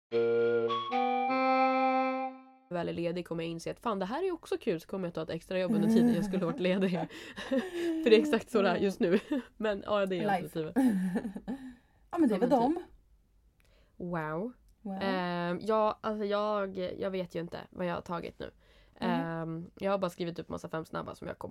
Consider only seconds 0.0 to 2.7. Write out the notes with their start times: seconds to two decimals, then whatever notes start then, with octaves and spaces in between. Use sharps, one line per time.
0.13 A#2 A#4
0.69 C#6
0.92 B3 G5
1.29 C4